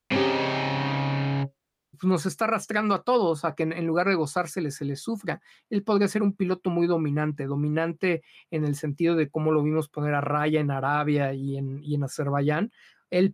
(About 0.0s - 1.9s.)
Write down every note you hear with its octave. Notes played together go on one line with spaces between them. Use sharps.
C#3 C4 C#4 D#4 G4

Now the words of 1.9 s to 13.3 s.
pues nos está arrastrando a todos a que en, lugar de gozársele se le sufra. Él podría ser un piloto muy dominante, dominante en el sentido de cómo lo vimos poner a raya en Arabia y en, y en Azerbaiyán. Él